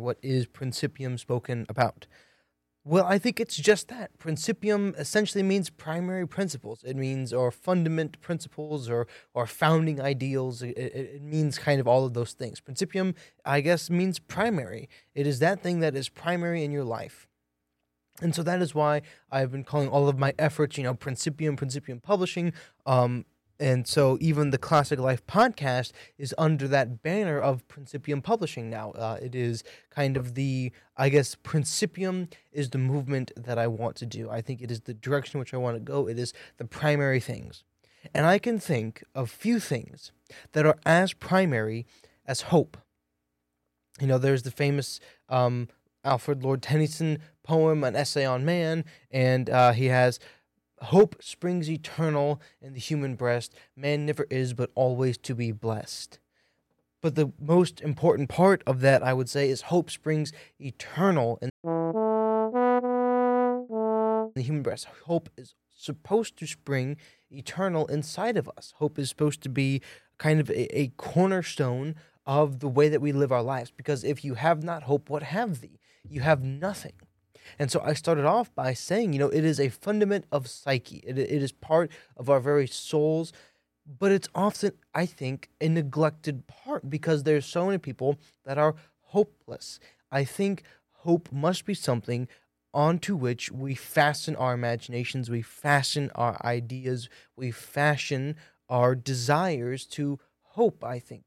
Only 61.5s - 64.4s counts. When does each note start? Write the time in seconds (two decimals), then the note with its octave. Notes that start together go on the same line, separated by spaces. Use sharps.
61.65 E3
61.94 A3
62.53 B3
62.82 B3
63.71 A3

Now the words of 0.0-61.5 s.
What is Principium spoken about? Well, I think it's just that. Principium essentially means primary principles. It means or fundament principles or or founding ideals. It, it, means kind of all of those things. Principium, I guess, means primary. It is that thing that is primary in your life. And so that is why I've been calling all of my efforts, you know, Principium, Principium Publishing. Um, and so even the Classic Life podcast is under that banner of Principium Publishing now. Uh, it is kind of the, I guess, Principium is the movement that I want to do. I think it is the direction which I want to go. It is the primary things. And I can think of few things that are as primary as hope. You know, there's the famous um, Alfred Lord Tennyson poem, an essay on man, and uh, he has hope springs eternal in the human breast. Man never is, but always to be blessed. But the most important part of that, I would say, is hope springs eternal in